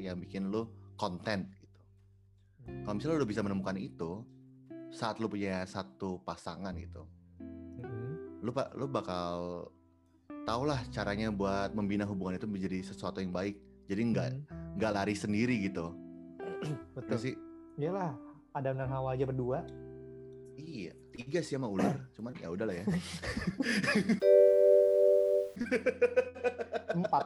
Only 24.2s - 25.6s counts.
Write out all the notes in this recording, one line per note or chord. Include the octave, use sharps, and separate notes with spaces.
G4 B4 D5